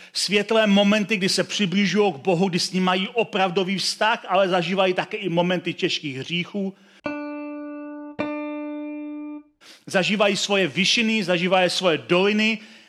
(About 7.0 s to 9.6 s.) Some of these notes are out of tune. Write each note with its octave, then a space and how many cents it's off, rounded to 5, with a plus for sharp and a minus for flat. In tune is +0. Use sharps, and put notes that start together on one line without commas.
D4 +5
D4 +25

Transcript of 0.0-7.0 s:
světlé momenty, kdy se přibližují k Bohu, kdy s ním mají opravdový vztah, ale zažívají také i momenty těžkých hříchů,